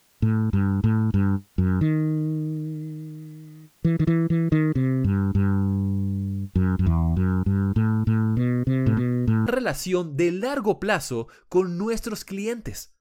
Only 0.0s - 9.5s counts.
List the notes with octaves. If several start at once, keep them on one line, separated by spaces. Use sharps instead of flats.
A2
G2
A2
G2
F#2
D#3
E3
D#3
E3
E3
D#3
C3
G2
G2
F#2
F#2
E2
F#2
G2
A2
A2
B2
C3
A2
B2
A2